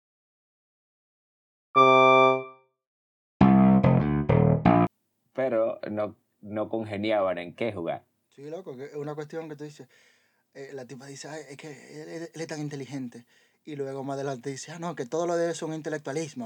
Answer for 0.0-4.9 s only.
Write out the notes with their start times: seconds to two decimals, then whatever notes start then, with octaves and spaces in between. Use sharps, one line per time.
1.76 C3 D6
3.41 C2
3.83 F1
3.99 D2
4.29 D#1
4.65 A#1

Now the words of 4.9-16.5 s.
pero no, no congeniaban en qué jugar. Sí, loco, es una cuestión que tú dices, eh, la tipa dice, es que él, es tan inteligente. Y luego más adelante dice, ah, no, que todo lo de eso es un intelectualismo,